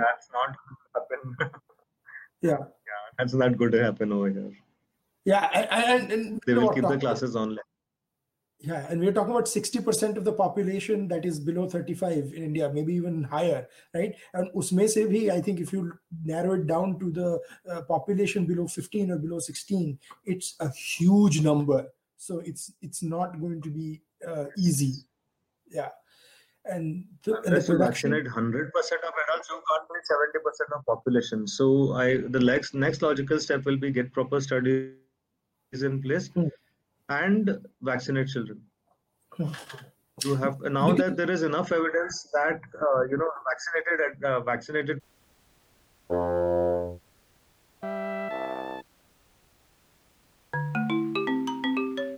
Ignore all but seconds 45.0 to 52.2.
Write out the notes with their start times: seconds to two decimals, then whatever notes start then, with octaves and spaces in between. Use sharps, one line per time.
46.10 F2
47.83 G3 E5
48.31 C2 A5
50.54 D3
50.75 A3
50.90 E4
51.15 G4
51.27 C4
51.47 A#5
51.64 C4
51.77 G4
51.97 C#5